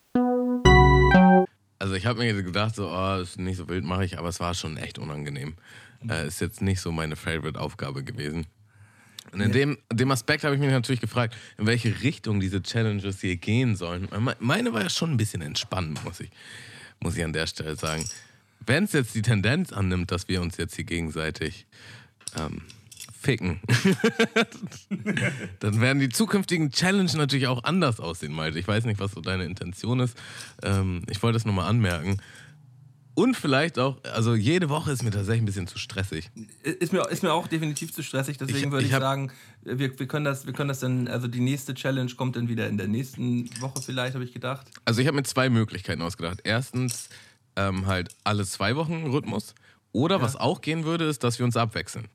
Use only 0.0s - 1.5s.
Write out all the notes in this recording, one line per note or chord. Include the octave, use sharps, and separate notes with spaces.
B3
B1 C#3 F#4 B5 B6
F#3 G5